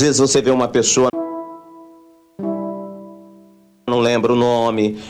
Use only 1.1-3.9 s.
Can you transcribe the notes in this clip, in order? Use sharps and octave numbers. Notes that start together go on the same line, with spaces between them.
E4
G3 E4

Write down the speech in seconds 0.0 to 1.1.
vezes você vê uma pessoa,